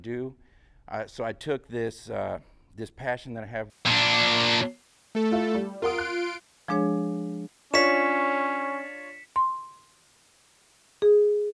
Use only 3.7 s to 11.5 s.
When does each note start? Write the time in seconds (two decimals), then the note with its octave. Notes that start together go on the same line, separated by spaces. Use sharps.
3.86 A#2 D4
5.15 A3 A4
5.31 E4 F4 E5
5.55 G3
5.82 F4 A#4 F#5 C6 D#6 D7
5.98 F#6
6.68 F3 G#3 D4 G#4 C#5
7.74 C#4 D4 F4 C#5 B6 C#7 E7
9.36 C6
11.02 G#4